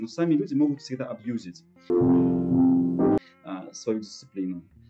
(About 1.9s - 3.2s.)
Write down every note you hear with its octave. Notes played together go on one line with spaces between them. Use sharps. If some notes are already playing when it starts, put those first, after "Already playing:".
Already playing: F4 A4
C2 C3 F3
C2 C3 F3
A2 G3 D#4 G4